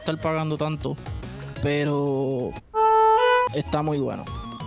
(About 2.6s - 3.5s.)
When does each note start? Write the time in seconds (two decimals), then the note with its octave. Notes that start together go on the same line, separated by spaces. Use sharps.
2.75 A4
3.17 B4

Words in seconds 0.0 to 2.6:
estar pagando tanto. Pero